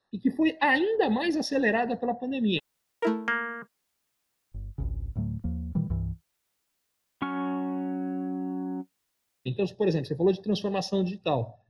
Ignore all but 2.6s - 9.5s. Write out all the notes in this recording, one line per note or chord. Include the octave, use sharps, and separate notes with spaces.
A3 E4 A#4
A#3
G1
G#1 C#2 C#3
D2 A2 F#3 A3
D#2 F3 A#3
A#2 D#3 E3 G3
C2 G2 E3
F#3 C#4 C#6 F6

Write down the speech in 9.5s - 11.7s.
Então, por exemplo, você falou de transformação digital.